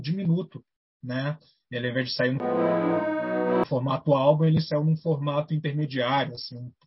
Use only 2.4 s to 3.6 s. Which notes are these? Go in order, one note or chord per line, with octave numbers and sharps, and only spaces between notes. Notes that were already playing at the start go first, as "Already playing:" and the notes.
Already playing: A2 F3 G#3 B3
E4
D4
D#4
B2 F#3 B3
E4